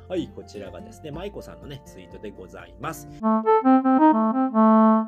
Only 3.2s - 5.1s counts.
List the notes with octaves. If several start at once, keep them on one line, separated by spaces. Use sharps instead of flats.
A3
A4
C4
C4
D#4
A3
C4
A3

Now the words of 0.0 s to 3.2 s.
はい、こちらがですね、舞子さんのね、ツイートでございます。